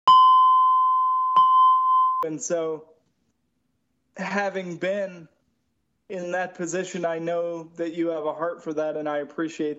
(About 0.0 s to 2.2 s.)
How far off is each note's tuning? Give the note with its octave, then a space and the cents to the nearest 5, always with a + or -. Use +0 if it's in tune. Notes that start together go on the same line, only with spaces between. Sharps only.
C6 -30
C6 -25